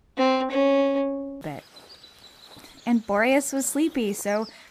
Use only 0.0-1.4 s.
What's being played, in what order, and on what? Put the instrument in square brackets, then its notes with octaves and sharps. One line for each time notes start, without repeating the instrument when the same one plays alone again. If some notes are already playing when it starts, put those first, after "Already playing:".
[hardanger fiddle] C4
C#4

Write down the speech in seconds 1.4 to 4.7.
bit. And Boreas was sleepy, so